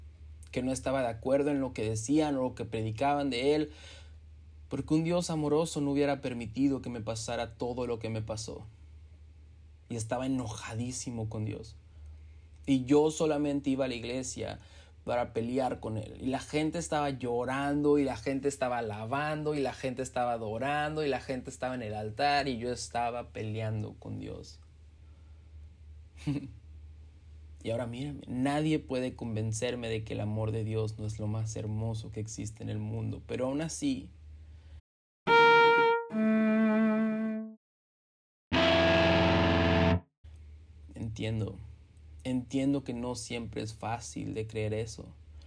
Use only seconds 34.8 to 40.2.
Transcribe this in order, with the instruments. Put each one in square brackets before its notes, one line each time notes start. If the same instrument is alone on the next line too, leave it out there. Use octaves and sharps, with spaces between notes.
[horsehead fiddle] A#4
A3
[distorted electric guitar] F2 E4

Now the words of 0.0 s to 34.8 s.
que no estaba de acuerdo en lo que decían o lo que predicaban de Él, porque un Dios amoroso no hubiera permitido que me pasara todo lo que me pasó. Y estaba enojadísimo con Dios. Y yo solamente iba a la iglesia para pelear con él. Y la gente estaba llorando y la gente estaba alabando y la gente estaba adorando y la gente estaba en el altar y yo estaba peleando con Dios. y ahora mírame, nadie puede convencerme de que el amor de Dios no es lo más hermoso que existe en el mundo, pero aún así